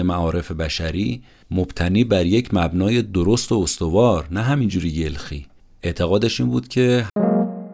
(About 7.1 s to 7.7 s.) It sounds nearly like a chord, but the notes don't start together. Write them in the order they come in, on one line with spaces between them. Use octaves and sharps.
G#3 F#3 A#3